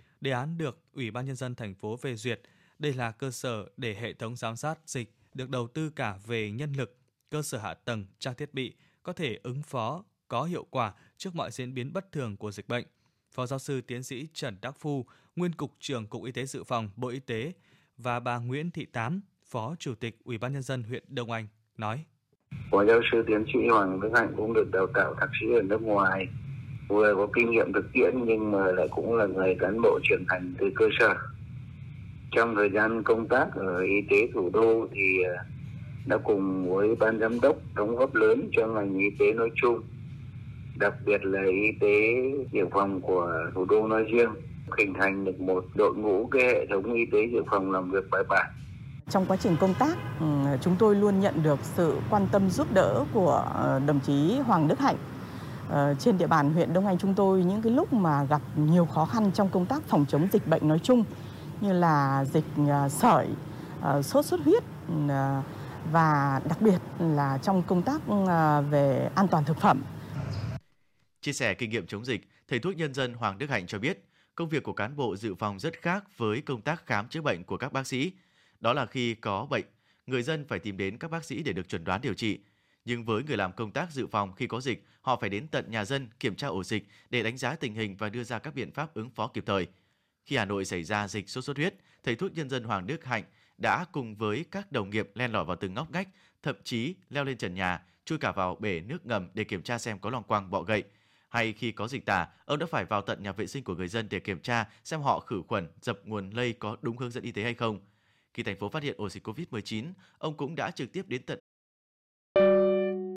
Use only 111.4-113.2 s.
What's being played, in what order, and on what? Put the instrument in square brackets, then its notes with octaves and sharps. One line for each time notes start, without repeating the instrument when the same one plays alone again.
[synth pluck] G3 F#4 [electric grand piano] D5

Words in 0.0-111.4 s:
Đề án được Ủy ban Nhân dân thành phố phê duyệt. Đây là cơ sở để hệ thống giám sát dịch được đầu tư cả về nhân lực, cơ sở hạ tầng, trang thiết bị có thể ứng phó có hiệu quả trước mọi diễn biến bất thường của dịch bệnh. Phó giáo sư tiến sĩ Trần Đắc Phu, nguyên cục trưởng Cục Y tế Dự phòng Bộ Y tế và bà Nguyễn Thị Tám, Phó Chủ tịch Ủy ban nhân dân huyện Đông Anh nói: Phó giáo sư tiến sĩ Hoàng Đức Hạnh cũng được đào tạo thạc sĩ ở nước ngoài, vừa có kinh nghiệm thực tiễn nhưng mà lại cũng là người cán bộ trưởng thành từ cơ sở. Trong thời gian công tác ở y tế thủ đô thì ờ, đã cùng với ban giám đốc đóng góp lớn cho ngành y tế nói chung, đặc biệt là y tế dự phòng của thủ đô nói riêng, hình thành được một đội ngũ cái hệ thống y tế dự phòng làm việc bài bản. Trong quá trình công tác ừ, chúng tôi luôn nhận được sự quan tâm giúp đỡ của ờ, đồng chí Hoàng Đức Hạnh. Ờ, trên địa bàn huyện Đông Anh chúng tôi những cái lúc mà gặp nhiều khó khăn trong công tác phòng chống dịch bệnh nói chung như là dịch ờ, sởi, ờ, sốt xuất huyết ừ, ờ, và đặc biệt là trong công tác ừ, về an toàn thực phẩm Chia sẻ kinh nghiệm chống dịch, thầy thuốc nhân dân Hoàng Đức Hạnh cho biết, công việc của cán bộ dự phòng rất khác với công tác khám chữa bệnh của các bác sĩ. Đó là khi có bệnh, người dân phải tìm đến các bác sĩ để được chuẩn đoán điều trị. Nhưng với người làm công tác dự phòng khi có dịch, họ phải đến tận nhà dân kiểm tra ổ dịch để đánh giá tình hình và đưa ra các biện pháp ứng phó kịp thời. Khi Hà Nội xảy ra dịch sốt xuất huyết, thầy thuốc nhân dân Hoàng Đức Hạnh đã cùng với các đồng nghiệp len lỏi vào từng ngóc ngách, thậm chí leo lên trần nhà, chui cả vào bể nước ngầm để kiểm tra xem có loang quang bọ gậy hay khi có dịch tả, ông đã phải vào tận nhà vệ sinh của người dân để kiểm tra xem họ khử khuẩn, dập nguồn lây có đúng hướng dẫn y tế hay không. Khi thành phố phát hiện ổ dịch COVID-19, ông cũng đã trực tiếp đến tận